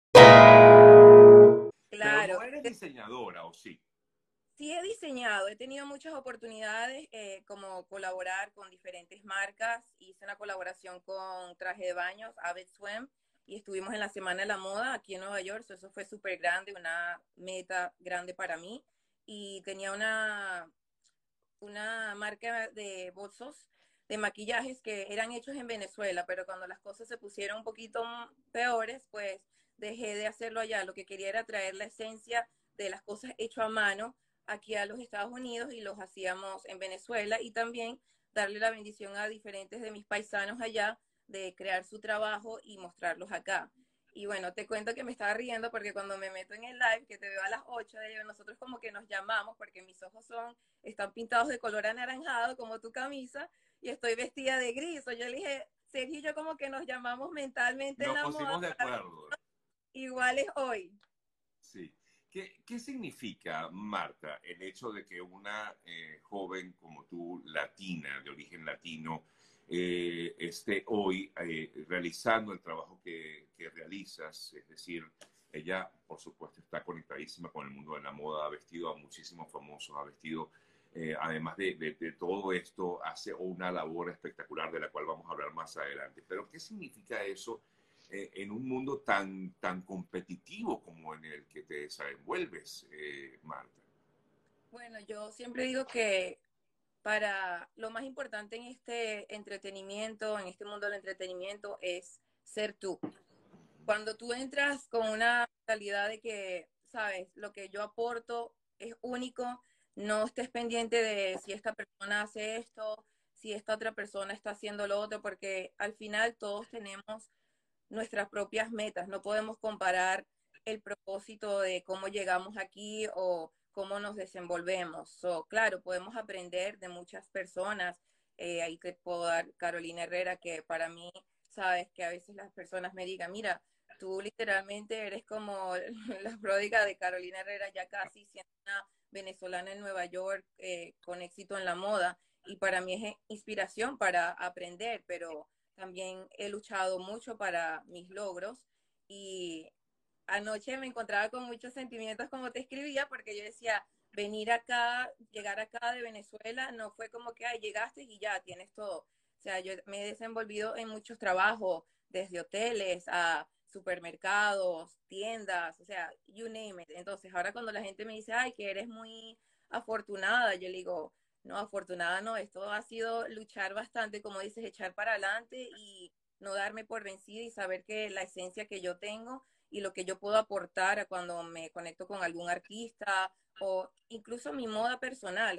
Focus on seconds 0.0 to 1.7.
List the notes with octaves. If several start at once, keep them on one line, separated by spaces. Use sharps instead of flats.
A#2 G#3 E4 B4